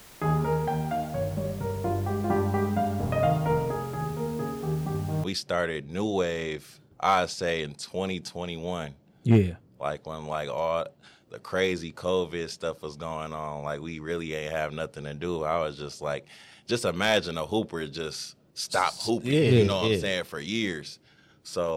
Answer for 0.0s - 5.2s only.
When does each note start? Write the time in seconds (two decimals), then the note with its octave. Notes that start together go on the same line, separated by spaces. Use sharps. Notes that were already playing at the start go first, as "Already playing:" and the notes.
0.21 D#2 G#4
0.44 D#2 A#4
0.67 D#2 G5
0.91 D#3 F5
1.14 G1 C#5
1.37 G3 C#5
1.60 G1 A#4
1.84 G2 F4
2.06 G#3 G4
2.24 F4
2.30 G2 G4
2.54 G#3 G4
2.76 G2 F5
3.00 F1
3.12 D#5
3.23 D#3 F5
3.46 F1 A#4
3.70 F1 G#4
3.93 D#2 G#4
4.16 A#3 A#4
4.39 C#3 G#4
4.62 D#2 G4
4.85 G2 G4
5.08 D#3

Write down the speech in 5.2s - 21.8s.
We started New Wave, I'd say in 2021. Yeah. Like when like all the crazy COVID stuff was going on, like we really ain't have nothing to do. I was just like, just imagine a hooper just stop hooping, Yeah, you know what yeah. I'm saying, for years. So